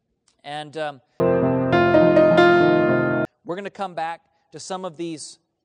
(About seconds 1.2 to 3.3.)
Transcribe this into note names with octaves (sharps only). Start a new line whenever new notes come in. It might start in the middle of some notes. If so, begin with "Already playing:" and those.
Already playing: F2 C3 F3 A#3 C4
C3
F1 F4
D#4
F2
D#4
F2
F4
D#3
C3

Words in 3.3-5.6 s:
we're going to come back to some of these